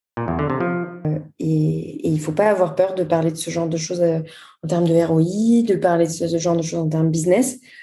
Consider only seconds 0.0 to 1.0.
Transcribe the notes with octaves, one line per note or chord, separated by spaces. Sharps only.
A#2
E2
D3
C3
F3